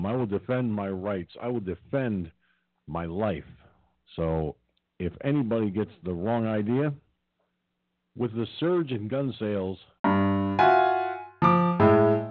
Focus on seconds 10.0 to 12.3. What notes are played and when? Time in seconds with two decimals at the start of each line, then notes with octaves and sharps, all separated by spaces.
10.04 G2
10.59 F4 F#4 E5 G#5
11.42 F3 D6
11.80 A2 G#3 E4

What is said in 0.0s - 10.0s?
I will defend my rights. I will defend my life. So if anybody gets the wrong idea, with the surge in gun sales,